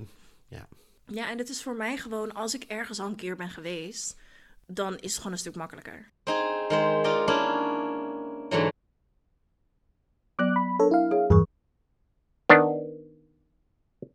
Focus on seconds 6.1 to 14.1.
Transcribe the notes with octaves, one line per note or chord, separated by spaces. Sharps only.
C4 D#4 G#4
D#3 G#3 C5
D#4 F4 D5 D#5
A#3 C#4 D4 E4
G#2 D3 E3 F#3
F#3 B3 D5 D6 F#6
B5
D4 A4 A#4 C#5
E4 F5
G#4 C#5
E2 G2 E3 G#4 C#6
D#3 B3 D4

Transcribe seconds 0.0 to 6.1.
ja. Ja, en het is voor mij gewoon... als ik ergens al een keer ben geweest... dan is het gewoon een stuk makkelijker.